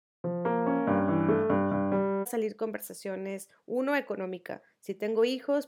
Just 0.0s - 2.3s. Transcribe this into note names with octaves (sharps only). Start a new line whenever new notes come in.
F3
A#3
C#4
G2
E3
A3
G2
G2
G3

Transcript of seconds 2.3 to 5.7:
salir conversaciones, uno, económica. Si tengo hijos,